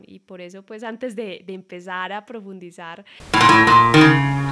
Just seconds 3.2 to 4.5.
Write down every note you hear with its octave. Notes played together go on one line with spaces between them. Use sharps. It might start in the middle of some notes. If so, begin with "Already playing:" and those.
A2
A#2
A2
A#2
D#3
C#3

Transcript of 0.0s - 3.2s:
Y por eso, pues antes de, empezar a profundizar,